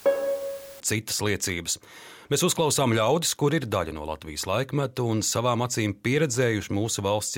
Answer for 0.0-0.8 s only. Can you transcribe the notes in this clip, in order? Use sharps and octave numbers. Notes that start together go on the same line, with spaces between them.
C#5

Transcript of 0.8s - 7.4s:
citas liecības. Mēs uzklausām ļaudis, kur ir daļa no Latvijas laikmeta un savām acīm pieredzējuši mūsu valsts